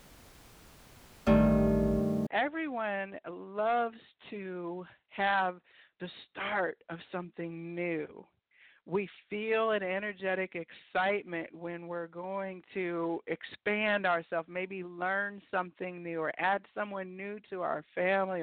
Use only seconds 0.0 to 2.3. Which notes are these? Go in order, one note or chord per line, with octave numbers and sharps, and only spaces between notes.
A1 G2 D#3 A3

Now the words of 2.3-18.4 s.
everyone loves to have the start of something new we feel an energetic excitement when we're going to expand ourselves, maybe learn something new or add someone new to our family